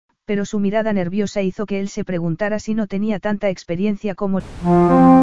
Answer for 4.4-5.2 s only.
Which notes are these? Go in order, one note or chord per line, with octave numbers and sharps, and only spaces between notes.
F3
C4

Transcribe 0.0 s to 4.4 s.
pero su mirada nerviosa hizo que él se preguntara si no tenía tanta experiencia como